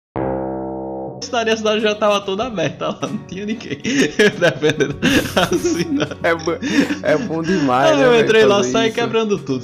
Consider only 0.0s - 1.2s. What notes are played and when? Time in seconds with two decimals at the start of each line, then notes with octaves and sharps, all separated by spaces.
0.16 C2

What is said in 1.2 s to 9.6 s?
cidade. A cidade já tava toda aberta lá, não tinha ninguém defendendo a cidade. É, é bom demais, Aí né, eu entrei lá, saí quebrando tudo.